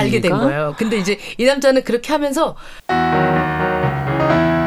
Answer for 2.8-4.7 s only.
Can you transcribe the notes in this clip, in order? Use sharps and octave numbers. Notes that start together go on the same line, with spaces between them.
E2 F#4
D#3 F#3
D#2
D#3 F#3
C#2
C#3 E3
D#4
E2 E4